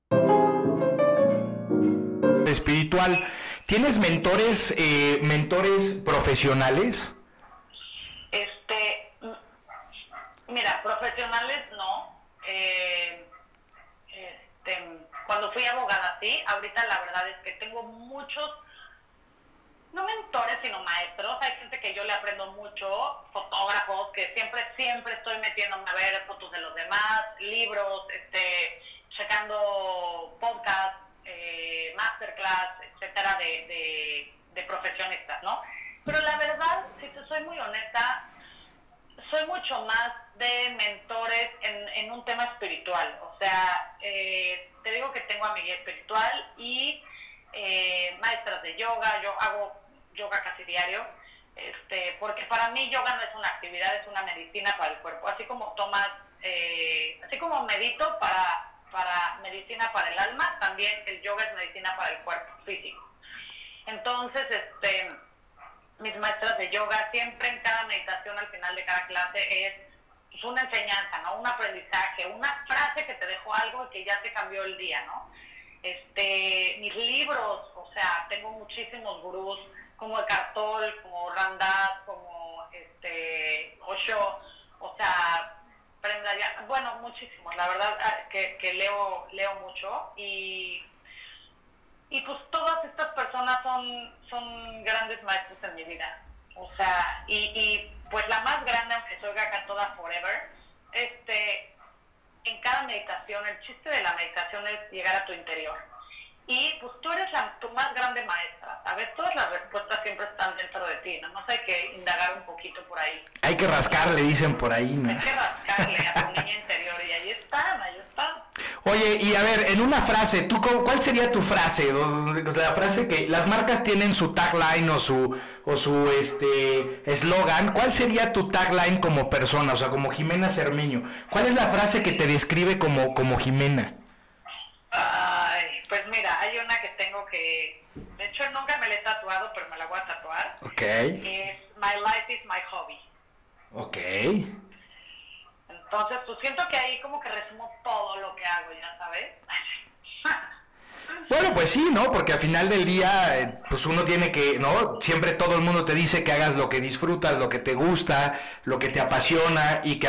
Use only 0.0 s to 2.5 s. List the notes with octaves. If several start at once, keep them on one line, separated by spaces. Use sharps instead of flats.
C3 E3 G3 C5
G#4
G#4
F#2 C#3 E3 A3
C5
D5
A#2 F3 G#3 C#5
G#2 D#3 F#3 A#3
D3 G3 A#3 C5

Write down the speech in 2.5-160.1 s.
espiritual. ¿Tienes mentores, mentores profesionales? Este, mira, profesionales no. Este, cuando fui abogada sí, ahorita la verdad es que tengo muchos no mentores, sino maestros. Hay gente que yo le aprendo mucho, fotógrafos, que siempre, siempre estoy metiéndome a ver fotos de los demás, libros, este, checando podcast, eh, masterclass, etcétera, de, de profesionistas, ¿no? Pero la verdad, si te soy muy honesta, soy mucho más de mentores en, en un tema espiritual. O sea, eh, te digo que tengo a mi espiritual y eh, maestras de yoga, yo hago yoga casi diario, este, porque para mí yoga no es una actividad, es una medicina para el cuerpo, así como tomas, eh, así como medito para, para medicina para el alma, también el yoga es medicina para el cuerpo físico. Entonces, este, mis maestras de yoga siempre en cada meditación al final de cada clase es pues, una enseñanza, ¿no? Un aprendizaje, una frase que te dejó algo y que ya te cambió el día, ¿no? Este, mis libros, o sea, tengo muchísimos gurús como Cartol, como Randat, como este Osho, o sea, bueno, muchísimos, la verdad ah, que, que leo, leo mucho y y pues todas estas personas son, son grandes maestros en mi vida. O sea, y, y pues la más grande, aunque soy acá toda forever, este, en cada meditación, el chiste de la meditación es llegar a tu interior. Y pues tú eres la, tu más grande maestra, ¿sabes? Todas las respuestas siempre están dentro de ti, ¿no? hay que indagar un poquito por ahí. Hay que rascarle, dicen por ahí, ¿no? Hay que rascarle a tu niña interior y ahí están, ahí están. Oye, y a ver, en una frase, ¿tú ¿cuál sería tu frase? O sea, la frase que las marcas tienen su tagline o su o su este eslogan, ¿cuál sería tu tagline como persona, o sea, como Jimena Cermeño? ¿Cuál es la frase que te describe como como Jimena? Pues mira, hay una que tengo que, de hecho nunca me la he tatuado, pero me la voy a tatuar. Ok. Es My life is my hobby. Ok. Entonces, pues siento que ahí como que resumo todo lo que hago, ya sabes. Bueno, pues sí, ¿no? Porque al final del día, eh, pues uno tiene que, ¿no? Siempre todo el mundo te dice que hagas lo que disfrutas, lo que te gusta, lo que te apasiona y que